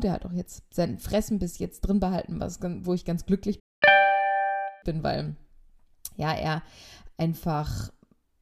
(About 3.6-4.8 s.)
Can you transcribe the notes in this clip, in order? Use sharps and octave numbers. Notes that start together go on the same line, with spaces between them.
D5 G5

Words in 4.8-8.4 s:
bin, weil ja, er einfach